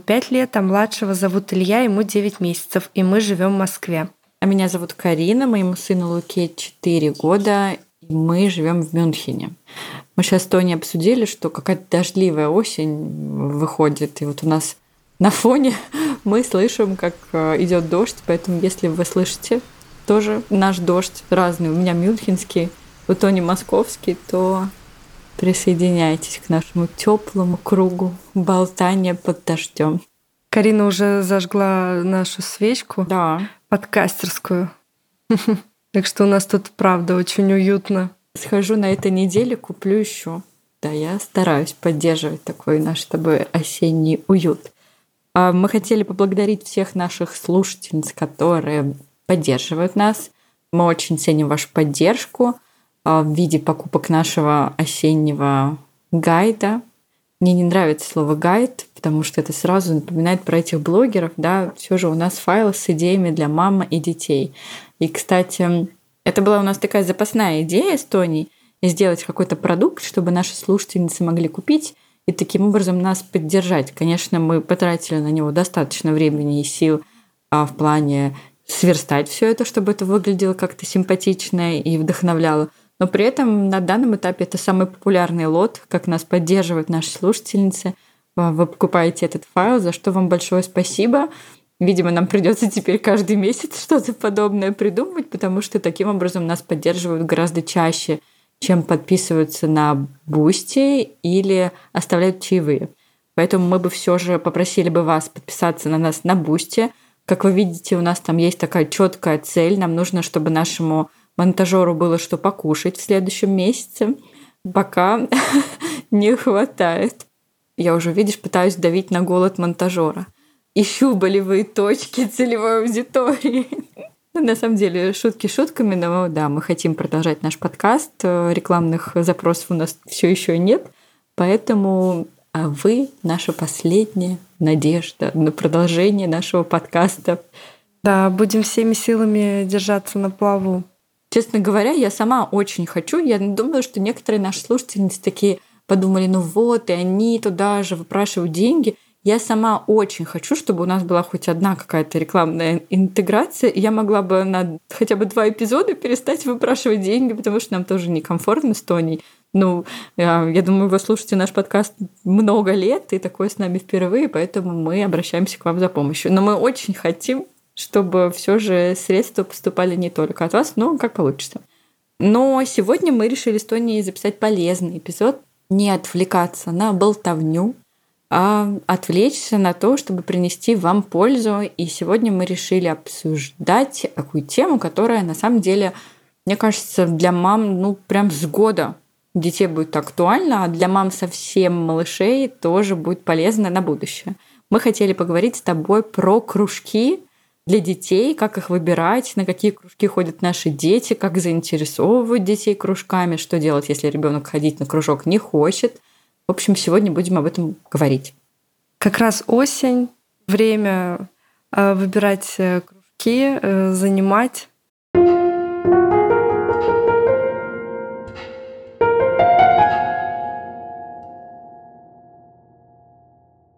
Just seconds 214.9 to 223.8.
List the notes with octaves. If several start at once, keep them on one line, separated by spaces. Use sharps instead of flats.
F4
F4
F#4
G#4
A#4
G#4
A#4
A#4
A#4
C5
A#4
C5
F5
F#5
G#5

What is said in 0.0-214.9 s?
5 лет, а младшего зовут Илья, ему 9 месяцев, и мы живем в Москве. А меня зовут Карина, моему сыну Луке 4 года, и мы живем в Мюнхене. Мы сейчас с Тони обсудили, что какая-то дождливая осень выходит, и вот у нас на фоне мы слышим, как э, идет дождь, поэтому если вы слышите тоже наш дождь разный, у меня мюнхенский, у Тони московский, то присоединяйтесь к нашему теплому кругу болтания под дождем. Карина уже зажгла нашу свечку. Да. Подкастерскую. Так что у нас тут, правда, очень уютно. Схожу на этой неделе, куплю еще. Да, я стараюсь поддерживать такой наш с тобой осенний уют. А, мы хотели поблагодарить всех наших слушательниц, которые поддерживают нас. Мы очень ценим вашу поддержку а, в виде покупок нашего осеннего гайда. Мне не нравится слово гайд, потому что это сразу напоминает про этих блогеров, да, все же у нас файл с идеями для мамы и детей. И, кстати, это была у нас такая запасная идея с Тоней, сделать какой-то продукт, чтобы наши слушательницы могли купить и таким образом нас поддержать. Конечно, мы потратили на него достаточно времени и сил а в плане сверстать все это, чтобы это выглядело как-то симпатично и вдохновляло. Но при этом на данном этапе это самый популярный лот, как нас поддерживают наши слушательницы. Вы покупаете этот файл, за что вам большое спасибо. Видимо, нам придется теперь каждый месяц что-то подобное придумывать, потому что таким образом нас поддерживают гораздо чаще, чем подписываются на Бусти или оставляют чаевые. Поэтому мы бы все же попросили бы вас подписаться на нас на Бусти. Как вы видите, у нас там есть такая четкая цель. Нам нужно, чтобы нашему монтажеру было что покушать в следующем месяце. Пока не хватает. Я уже, видишь, пытаюсь давить на голод монтажера. Ищу болевые точки целевой аудитории. Ну, на самом деле, шутки шутками, но да, мы хотим продолжать наш подкаст. Рекламных запросов у нас все еще нет. Поэтому а вы наша последняя надежда на продолжение нашего подкаста. Да, будем всеми силами держаться на плаву. Честно говоря, я сама очень хочу. Я думаю, что некоторые наши слушательницы такие подумали, ну вот, и они туда же выпрашивают деньги. Я сама очень хочу, чтобы у нас была хоть одна какая-то рекламная интеграция, и я могла бы на хотя бы два эпизода перестать выпрашивать деньги, потому что нам тоже некомфортно с Тоней. Ну, я, я думаю, вы слушаете наш подкаст много лет, и такое с нами впервые, поэтому мы обращаемся к вам за помощью. Но мы очень хотим, чтобы все же средства поступали не только от вас, но как получится. Но сегодня мы решили с Тоней записать полезный эпизод, не отвлекаться на болтовню, а отвлечься на то, чтобы принести вам пользу. И сегодня мы решили обсуждать такую тему, которая на самом деле, мне кажется, для мам, ну, прям с года детей будет актуальна, а для мам совсем малышей тоже будет полезно на будущее. Мы хотели поговорить с тобой про кружки для детей, как их выбирать, на какие кружки ходят наши дети, как заинтересовывать детей кружками, что делать, если ребенок ходить на кружок не хочет– в общем, сегодня будем об этом говорить. Как раз осень, время э, выбирать э, кружки, э, занимать